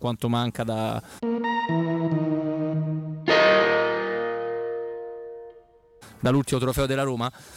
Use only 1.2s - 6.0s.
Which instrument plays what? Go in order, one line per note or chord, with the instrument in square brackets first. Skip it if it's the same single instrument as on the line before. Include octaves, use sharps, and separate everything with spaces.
[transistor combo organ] A#3
A#5
E3
D#3
[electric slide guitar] F4 A#4 D#5